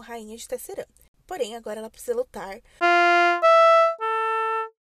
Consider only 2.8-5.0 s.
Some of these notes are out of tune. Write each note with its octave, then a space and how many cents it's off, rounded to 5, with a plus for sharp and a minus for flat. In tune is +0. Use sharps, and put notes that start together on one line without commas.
F4 -5
E5 +5
A4 +20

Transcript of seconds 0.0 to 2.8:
Rainha de Tesserã. Porém, agora ela precisa lutar